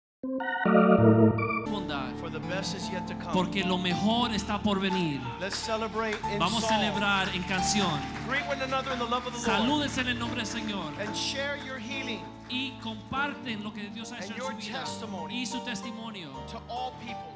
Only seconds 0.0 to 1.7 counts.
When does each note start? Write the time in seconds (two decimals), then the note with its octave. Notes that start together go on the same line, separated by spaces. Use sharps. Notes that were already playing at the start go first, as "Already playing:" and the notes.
0.23 C4
0.40 F#5 A#5
0.65 F#3 A3 D5 D#5 F5
0.98 A2 A3 E4 A#4
1.38 D6